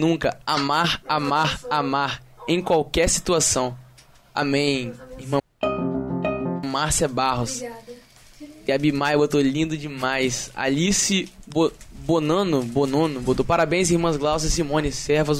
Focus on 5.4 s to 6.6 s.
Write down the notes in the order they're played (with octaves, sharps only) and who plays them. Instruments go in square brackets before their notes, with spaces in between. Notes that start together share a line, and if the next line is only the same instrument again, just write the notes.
[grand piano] C2 [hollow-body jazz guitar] D#5
[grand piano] C3 F3
C2
C3 F3
[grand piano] C2 [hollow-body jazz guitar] D#5
[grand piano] C3 F3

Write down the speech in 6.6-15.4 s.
Márcia Barros. Gabi Maia botou lindo demais. Alice Bo- Bonano, Bonono botou parabéns, irmãs Glaucia e Simone, servas